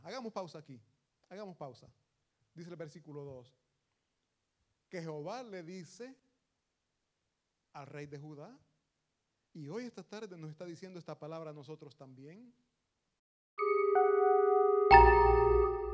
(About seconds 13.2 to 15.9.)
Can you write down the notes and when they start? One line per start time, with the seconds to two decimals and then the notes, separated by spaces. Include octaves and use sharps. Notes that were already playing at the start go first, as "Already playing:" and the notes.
13.59 G4 G#4 C#7
13.95 F#5
14.91 A#1 F#4 G5 A#5 A6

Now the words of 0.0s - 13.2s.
Hagamos pausa aquí. Hagamos pausa. Dice el versículo 2. Que Jehová le dice al rey de Judá, y hoy esta tarde nos está diciendo esta palabra a nosotros también,